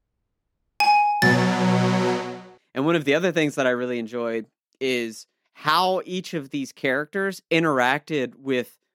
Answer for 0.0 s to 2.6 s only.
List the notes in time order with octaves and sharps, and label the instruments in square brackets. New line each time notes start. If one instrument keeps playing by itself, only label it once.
[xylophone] G#5
[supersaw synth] B2 F#3 [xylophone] A6